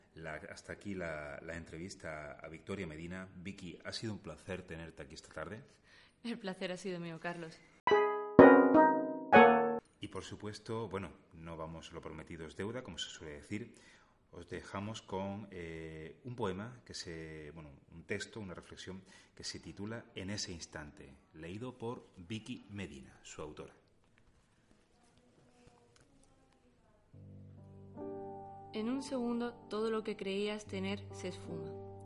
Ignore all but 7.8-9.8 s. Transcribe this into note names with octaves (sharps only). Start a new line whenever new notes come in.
G#4 B5
C4 C#4 F#4 A#4 B4 D#5
D#4
A#3 A4 C#5 F#5 G#5